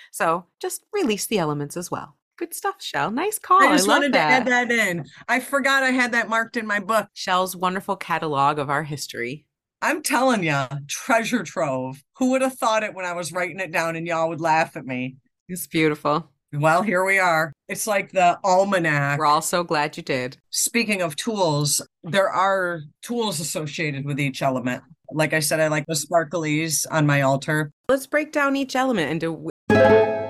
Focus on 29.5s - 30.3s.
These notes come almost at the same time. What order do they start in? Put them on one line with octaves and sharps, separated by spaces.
G#4 E5 C5 G#5 A4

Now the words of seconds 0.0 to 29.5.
So just release the elements as well. Good stuff, Chelle. Nice call. I just I wanted that. to add that in. I forgot I had that marked in my book. Chelle's wonderful catalog of our history. I'm telling you, treasure trove. Who would have thought it when I was writing it down and y'all would laugh at me? It's beautiful. Well, here we are. It's like the almanac. We're all so glad you did. Speaking of tools, there are tools associated with each element. Like I said, I like the sparklies on my altar. Let's break down each element into